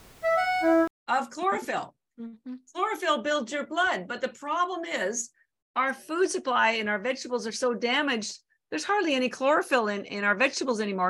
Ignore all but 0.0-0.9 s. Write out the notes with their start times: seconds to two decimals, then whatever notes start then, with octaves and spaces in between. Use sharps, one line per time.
0.24 E5
0.37 F#5
0.63 E4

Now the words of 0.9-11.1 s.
of chlorophyll. Mm-hmm. Chlorophyll builds your blood, but the problem is our food supply and our vegetables are so damaged. There's hardly any chlorophyll in, in our vegetables anymore.